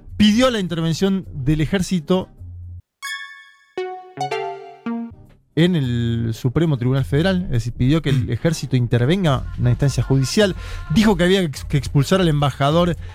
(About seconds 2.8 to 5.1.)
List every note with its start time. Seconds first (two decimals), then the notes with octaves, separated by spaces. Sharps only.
3.03 C#6 G#6 A6
3.78 F#4
4.17 C#3 F#5
4.31 G4 A4 F5
4.86 A#3